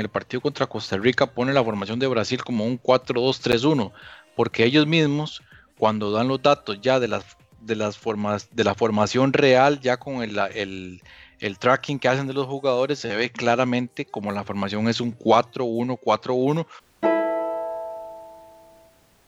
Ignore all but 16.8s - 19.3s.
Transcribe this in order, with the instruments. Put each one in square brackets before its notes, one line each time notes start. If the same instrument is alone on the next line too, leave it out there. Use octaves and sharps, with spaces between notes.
[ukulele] E4 A4 B4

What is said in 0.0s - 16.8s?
el partido contra Costa Rica, pone la formación de Brasil como un 4-2-3-1, porque ellos mismos, cuando dan los datos ya de las de las formas de la formación real ya con el, el, tracking que hacen de los jugadores se ve claramente como la formación es un 4-1-4-1